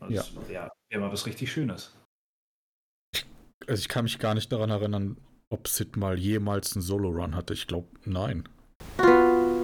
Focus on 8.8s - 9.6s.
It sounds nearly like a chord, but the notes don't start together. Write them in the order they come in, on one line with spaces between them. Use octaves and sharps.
F#4 F4 B3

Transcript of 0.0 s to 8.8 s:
Und Ja. das wäre wär mal was richtig Schönes. Also ich kann mich gar nicht daran erinnern, ob Sid mal jemals einen Solo-Run hatte. Ich glaube, nein.